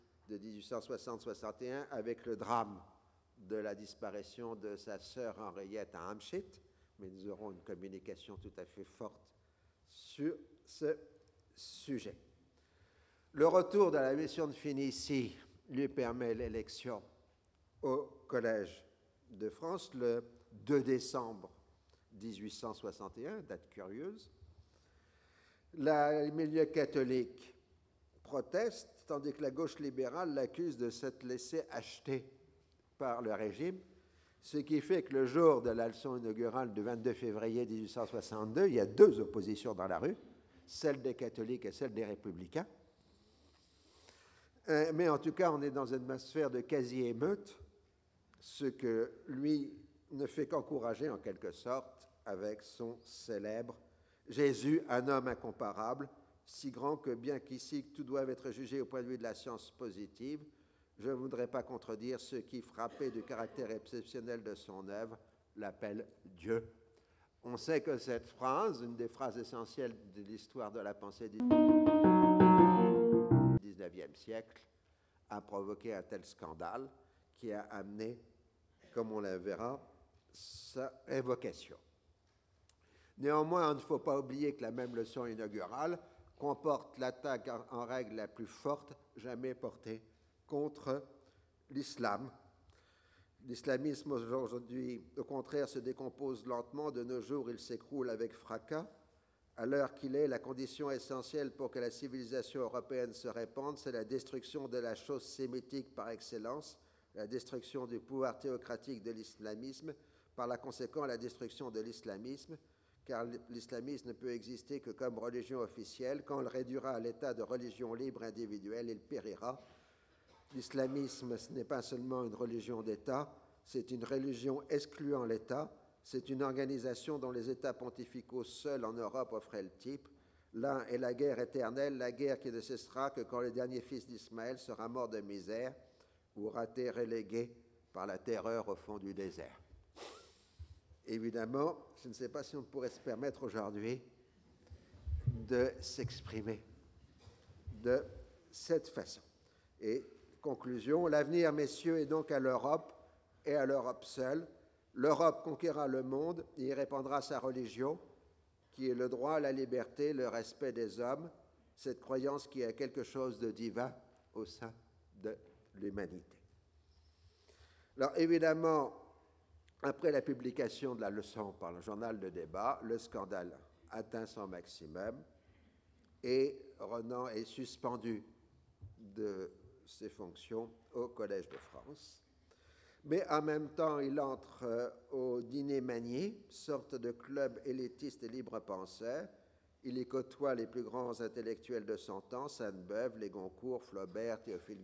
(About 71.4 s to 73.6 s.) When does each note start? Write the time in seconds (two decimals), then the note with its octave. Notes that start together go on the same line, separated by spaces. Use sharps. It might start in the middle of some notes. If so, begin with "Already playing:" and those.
Already playing: B3
71.51 D#4
71.68 D#4
71.86 D#4
72.04 F#3
72.22 D#4
72.40 F#3
72.58 F3
72.76 A#3
72.94 A#3
73.12 F3
73.31 C2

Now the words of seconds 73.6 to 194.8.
XIXe siècle, a provoqué un tel scandale qui a amené, comme on la verra, sa révocation. Néanmoins, il ne faut pas oublier que la même leçon inaugurale comporte l'attaque en règle la plus forte jamais portée contre l'islam. L'islamisme aujourd'hui, au contraire, se décompose lentement. De nos jours, il s'écroule avec fracas. À l'heure qu'il est, la condition essentielle pour que la civilisation européenne se répande, c'est la destruction de la chose sémitique par excellence, la destruction du pouvoir théocratique de l'islamisme, par la conséquent la destruction de l'islamisme, car l'islamisme ne peut exister que comme religion officielle. Quand on le réduira à l'état de religion libre individuelle, il périra. L'islamisme, ce n'est pas seulement une religion d'État, c'est une religion excluant l'État, C'est une organisation dont les États pontificaux seuls en Europe offraient le type. L'un est la guerre éternelle, la guerre qui ne cessera que quand le dernier fils d'Ismaël sera mort de misère ou aura été relégué par la terreur au fond du désert. Évidemment, je ne sais pas si on pourrait se permettre aujourd'hui de s'exprimer de cette façon. Et conclusion, l'avenir, messieurs, est donc à l'Europe et à l'Europe seule. L'Europe conquérera le monde et y répandra sa religion, qui est le droit, la liberté, le respect des hommes, cette croyance qui a quelque chose de divin au sein de l'humanité. Alors évidemment, après la publication de la leçon par le journal de débat, le scandale atteint son maximum et Renan est suspendu de ses fonctions au Collège de France. Mais en même temps, il entre euh, au Dîner Manier, sorte de club élitiste et libre-penseur. Il y côtoie les plus grands intellectuels de son temps, Sainte-Beuve, Les Goncourt, Flaubert, Théophile